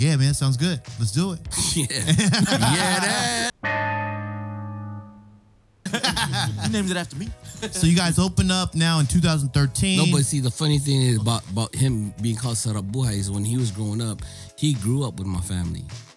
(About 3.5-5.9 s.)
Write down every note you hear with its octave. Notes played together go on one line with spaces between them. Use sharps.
G#2 D4 C#5 D#5 A5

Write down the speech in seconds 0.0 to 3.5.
yeah, man, sounds good. Let's do it. Yeah, yeah,